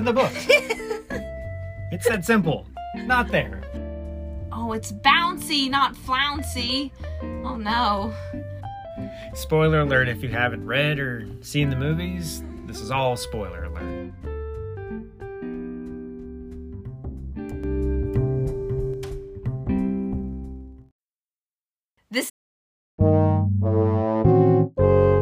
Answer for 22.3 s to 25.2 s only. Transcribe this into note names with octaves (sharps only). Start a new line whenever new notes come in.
G2 D#3 G3 A3
A2
A2 D#3 E3 C4 C#4 F#4
F#1 F#2 G#4 C5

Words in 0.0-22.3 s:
in the book. it's that simple. Not there. Oh, it's bouncy, not flouncy. Oh no. Spoiler alert if you haven't read or seen the movies, this is all spoiler alert. This